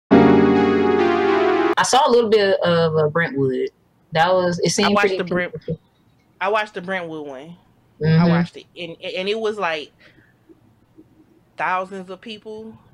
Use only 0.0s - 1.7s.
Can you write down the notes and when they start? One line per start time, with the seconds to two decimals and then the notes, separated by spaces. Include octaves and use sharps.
0.11 F#2 D3 G3 A#3 F#4 G#4
0.55 F#4 G#4
0.98 F4 G4
1.27 E4 F#4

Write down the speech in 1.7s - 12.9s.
I saw a little bit of uh, Brentwood. That was. It seemed watched pretty. the Brent-. I watched the Brentwood one. I Mhm, watched it, and and it was like thousands of people.